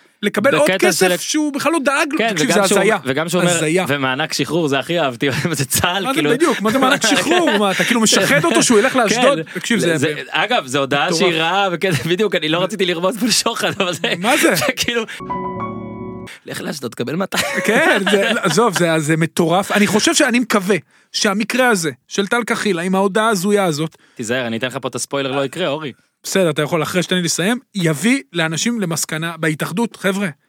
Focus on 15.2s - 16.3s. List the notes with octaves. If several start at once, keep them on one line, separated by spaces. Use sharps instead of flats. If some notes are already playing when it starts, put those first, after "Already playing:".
Already playing: B1 C#3 C#6
F#3 B5
B5
A2 C#6
F#3
B1